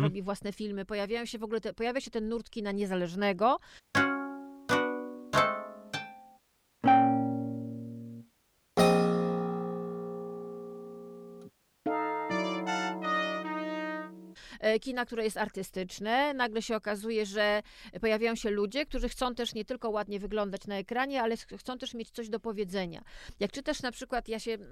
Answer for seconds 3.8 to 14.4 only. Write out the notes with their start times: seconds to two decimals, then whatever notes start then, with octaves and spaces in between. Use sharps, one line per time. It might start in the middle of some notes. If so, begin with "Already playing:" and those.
3.95 C#4 F4 F#4
4.69 B3 D4 F#4
5.33 G#3 A3 C4 A4
5.93 G5 A5
6.84 A#2 C#4 G5
8.78 A#1 C4 D#5 D#6
11.86 D#4 A4 F5
12.30 F#3 E4 D5
12.66 F5 F#5 A5
13.02 D4 D#5
13.43 D#4